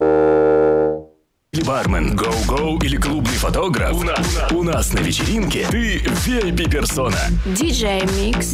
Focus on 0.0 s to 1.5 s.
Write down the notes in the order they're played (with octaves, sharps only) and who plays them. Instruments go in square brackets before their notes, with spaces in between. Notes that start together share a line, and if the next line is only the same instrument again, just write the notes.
[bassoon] D#2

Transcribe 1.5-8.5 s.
или бармен, гоу-гоу или клубный фотограф. У нас, у нас на вечеринке ты VIP-персона. Диджей Микс.